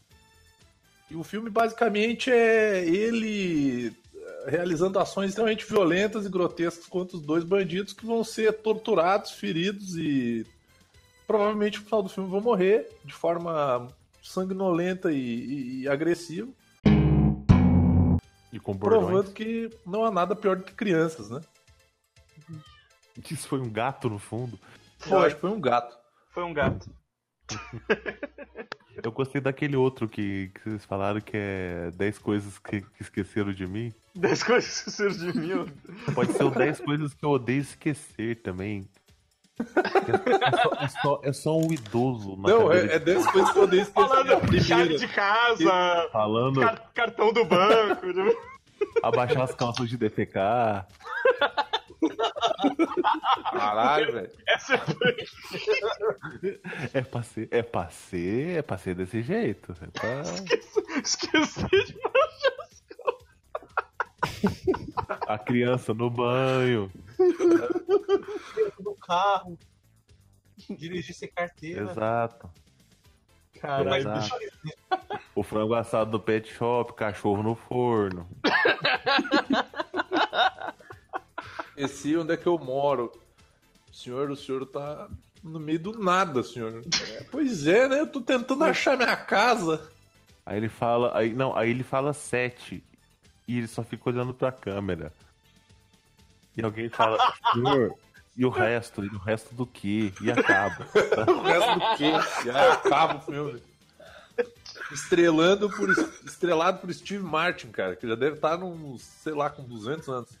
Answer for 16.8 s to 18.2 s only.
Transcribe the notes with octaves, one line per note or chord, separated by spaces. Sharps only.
C#2 D#3 G#3
F#1 F2 F#3 B3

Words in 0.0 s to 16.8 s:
E o filme basicamente é ele eh, realizando ações extremamente violentas e grotescas contra os dois bandidos que vão ser torturados, feridos e provavelmente no final do filme vão morrer de forma sanguinolenta e, e- e agressiva,